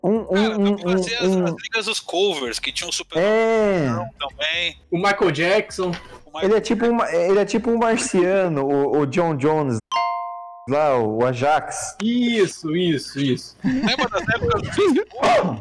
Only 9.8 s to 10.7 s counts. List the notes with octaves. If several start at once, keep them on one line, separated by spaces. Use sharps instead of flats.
F5 A#5 C6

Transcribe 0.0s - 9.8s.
Um, Cara, um, dá um, fazer as, um- as ligas dos covers, que tinha um super É. também. O Michael Jackson. O Michael Ele é tipo um, ele é tipo um marciano, o, o John Jones